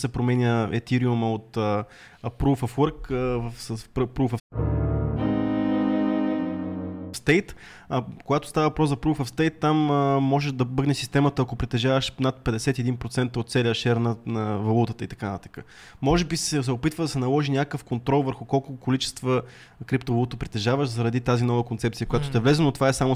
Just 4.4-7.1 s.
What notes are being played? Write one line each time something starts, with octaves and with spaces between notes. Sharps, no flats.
A1 D2 D#3
G#3 B3 C4 D#4
F#2